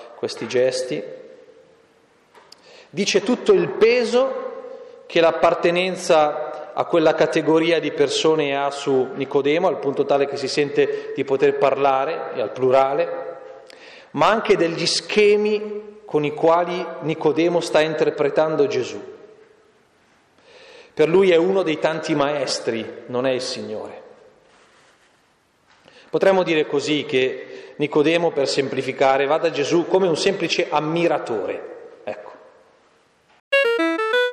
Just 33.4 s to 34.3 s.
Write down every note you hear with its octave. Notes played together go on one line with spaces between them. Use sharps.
C#5
A#4
E4
A4
B4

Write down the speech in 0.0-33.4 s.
questi gesti, dice tutto il peso che l'appartenenza a quella categoria di persone ha su Nicodemo, al punto tale che si sente di poter parlare, e al plurale, ma anche degli schemi con i quali Nicodemo sta interpretando Gesù. Per lui è uno dei tanti maestri, non è il Signore. Potremmo dire così che Nicodemo, per semplificare, va da Gesù come un semplice ammiratore. Ecco,